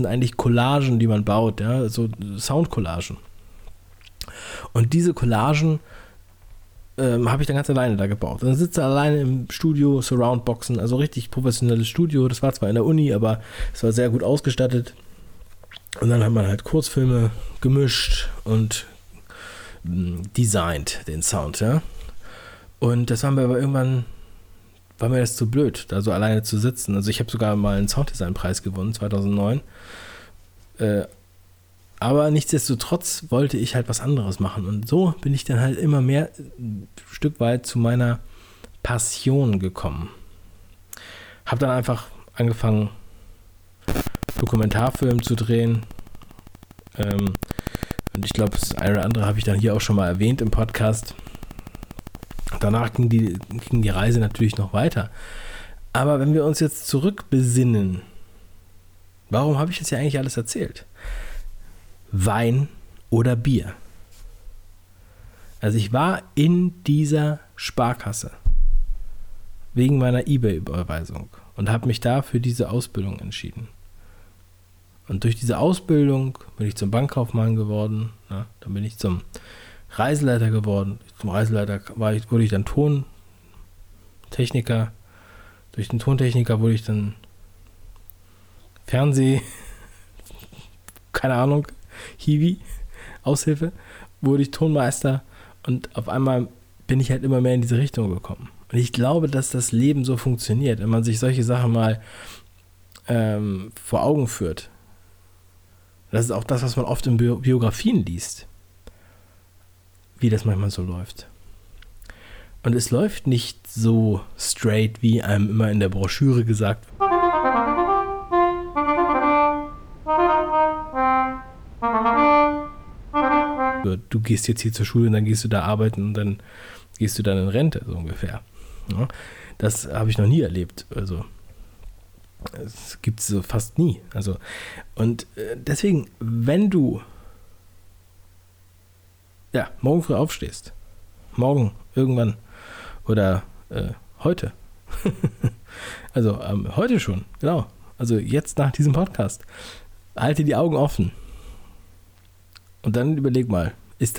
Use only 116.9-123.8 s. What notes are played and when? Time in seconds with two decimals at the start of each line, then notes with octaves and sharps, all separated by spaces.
117.01 G4
117.11 F4
117.22 F4
117.33 D#4
117.44 C4
117.54 A#3
117.66 D4
117.77 F4
117.88 G4
118.32 F4
118.76 D4
118.87 D4
118.97 F4
119.08 D4
119.14 C4
119.20 D4
120.08 D#4
120.18 F4
120.28 D#4
120.51 D#4
120.95 C4
121.83 A#3
121.93 A3
122.05 A#3
122.16 D4
123.14 D4
123.22 C4
123.30 D4
123.58 C4